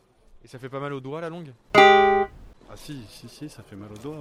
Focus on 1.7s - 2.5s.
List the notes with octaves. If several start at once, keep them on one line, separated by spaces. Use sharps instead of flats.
G#3 G4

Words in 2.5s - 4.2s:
Ah si, si, si, ça fait mal aux doigts.